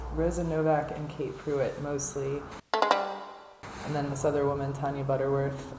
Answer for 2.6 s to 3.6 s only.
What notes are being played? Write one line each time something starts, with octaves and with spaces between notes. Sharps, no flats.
A3
G#3
G3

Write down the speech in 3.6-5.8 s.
and then this other woman, Tanya Butterworth.